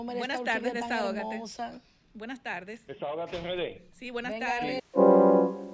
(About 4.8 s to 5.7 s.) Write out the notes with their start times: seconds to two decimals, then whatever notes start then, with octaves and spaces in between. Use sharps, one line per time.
4.97 F#3 G3 C#4 F4 B4 C5